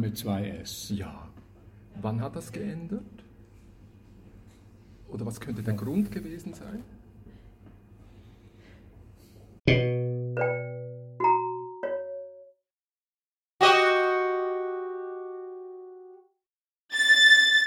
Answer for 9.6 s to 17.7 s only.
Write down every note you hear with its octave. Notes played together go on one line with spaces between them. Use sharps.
B2
B4 D5 G5
F#4 A#5
C#5
F#4 G4 D#5
A6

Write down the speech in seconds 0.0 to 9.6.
mit zwei S. ja. Wann hat das geändert? Oder was könnte der Grund gewesen sein?